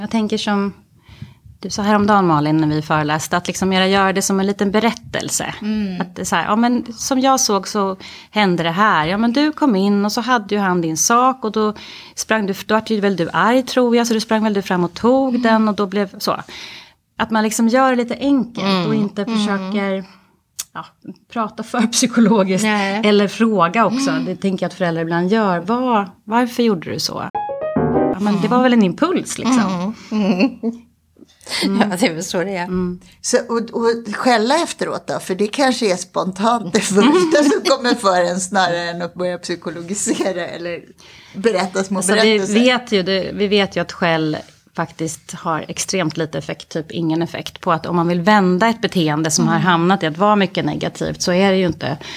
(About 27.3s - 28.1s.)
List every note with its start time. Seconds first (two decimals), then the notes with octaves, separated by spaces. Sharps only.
27.35 G#5
27.49 C#5
27.61 D#5
27.76 D#2 B2 D3
27.94 C4 D4 D#4 F#4 G4 B4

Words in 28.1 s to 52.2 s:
Men det var väl en impuls liksom. Ja, det är väl så det är. Så, och, och skälla efteråt då? För det kanske är spontant det första som kommer för en snarare än att börja psykologisera eller berätta små Så vi, berättelser. vet ju, det, vi vet ju att skäll faktiskt har extremt lite effekt, typ ingen effekt på att om man vill vända ett beteende som har hamnat i att vara mycket negativt så är det ju inte